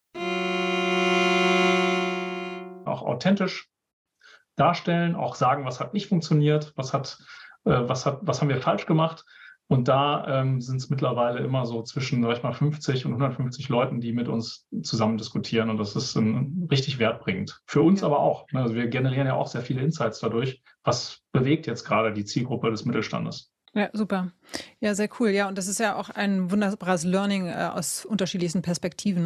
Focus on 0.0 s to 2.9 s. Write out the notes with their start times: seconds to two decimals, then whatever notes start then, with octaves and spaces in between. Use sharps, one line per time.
0.17 F#3 F4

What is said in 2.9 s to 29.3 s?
auch authentisch darstellen, auch sagen, was hat nicht funktioniert, was hat, äh, was hat, was haben wir falsch gemacht. Und da ähm, sind es mittlerweile immer so zwischen, sag ich mal, 50 und 150 Leuten, die mit uns zusammen diskutieren. Und das ist ein, richtig wertbringend. Für uns aber auch. Ne? Also wir generieren ja auch sehr viele Insights dadurch. Was bewegt jetzt gerade die Zielgruppe des Mittelstandes? Ja, super. Ja, sehr cool. Ja, und das ist ja auch ein wunderbares Learning äh, aus unterschiedlichsten Perspektiven.